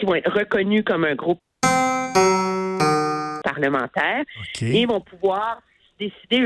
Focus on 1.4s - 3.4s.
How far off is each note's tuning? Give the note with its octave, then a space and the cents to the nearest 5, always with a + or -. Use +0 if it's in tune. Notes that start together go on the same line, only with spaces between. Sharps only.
C4 -20
F#3 +30
D#3 -40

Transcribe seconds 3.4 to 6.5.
parlementaire et ils vont pouvoir décider